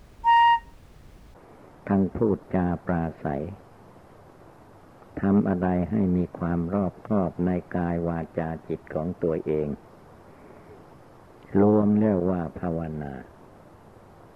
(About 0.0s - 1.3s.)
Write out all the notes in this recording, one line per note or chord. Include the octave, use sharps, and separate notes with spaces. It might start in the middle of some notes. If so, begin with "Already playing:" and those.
A#5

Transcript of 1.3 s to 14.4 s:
ทั้งพูดจาปราศัยทำอะไรให้มีความรอบคอบในกายวาจาจิตของตัวเองรวมเรียกว่าภาวนา